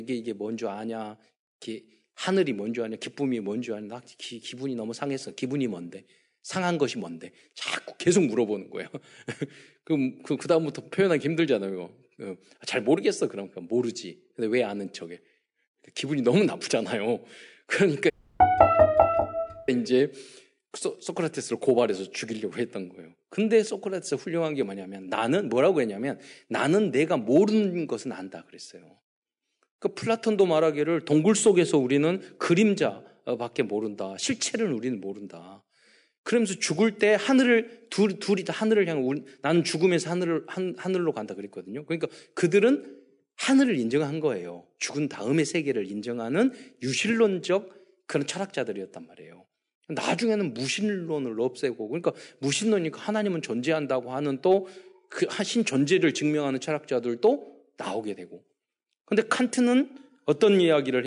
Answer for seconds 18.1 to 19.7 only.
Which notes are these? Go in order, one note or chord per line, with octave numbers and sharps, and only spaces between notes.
F#5
E5
D#5
E5
E5